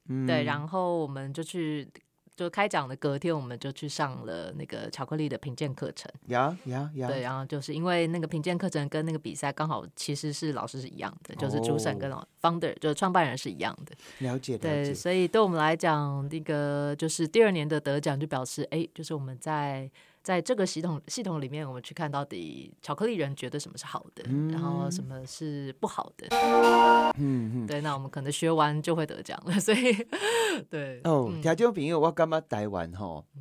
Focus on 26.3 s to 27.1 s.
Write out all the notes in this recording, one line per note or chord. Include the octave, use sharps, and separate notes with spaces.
A#3 G5
D4
F4
F4 A#5
F4
D#4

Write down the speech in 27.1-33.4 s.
嗯嗯，对，那我们可能学完就会得奖了。所以，对哦，条件朋友，我干嘛台湾哈？